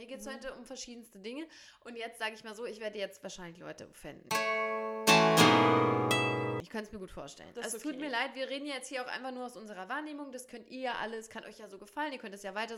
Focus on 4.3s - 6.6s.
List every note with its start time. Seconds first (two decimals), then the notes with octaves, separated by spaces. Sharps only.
4.31 A3 C#5
5.07 E3 A3 C#4 F#4 A5 C6
5.37 G#2 B2 G#3 A#3 B3 E4
6.11 E5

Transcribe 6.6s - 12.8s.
Ich könnte es mir gut vorstellen. Das also es tut okay. mir leid, wir reden jetzt hier auch einfach nur aus unserer Wahrnehmung. Das könnt ihr ja alles, kann euch ja so gefallen, ihr könnt es ja weiter